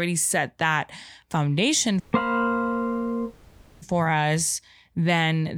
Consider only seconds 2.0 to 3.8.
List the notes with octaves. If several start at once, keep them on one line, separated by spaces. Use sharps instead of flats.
A#3 C5 F5 B5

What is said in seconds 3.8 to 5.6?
for us, then